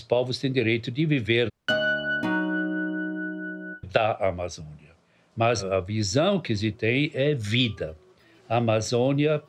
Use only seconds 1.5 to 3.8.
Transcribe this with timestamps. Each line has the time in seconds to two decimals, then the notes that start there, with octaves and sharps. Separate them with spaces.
1.68 D2 D#5 F#5 F#6
2.23 F#3 D#4